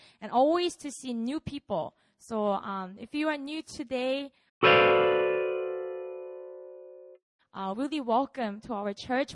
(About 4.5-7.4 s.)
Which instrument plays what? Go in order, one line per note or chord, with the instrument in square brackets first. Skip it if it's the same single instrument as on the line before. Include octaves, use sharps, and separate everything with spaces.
[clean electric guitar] F#4 A4 B4 C5 D5 F5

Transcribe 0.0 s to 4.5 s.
and always to see new people. So um, if you are new today,